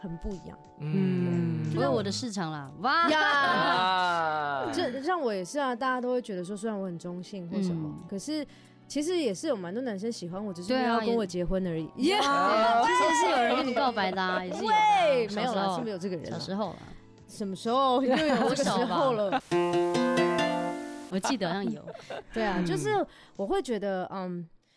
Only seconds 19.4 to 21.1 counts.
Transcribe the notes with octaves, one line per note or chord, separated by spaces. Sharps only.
F3
F3
B3 C5
F3 E5
D4 F5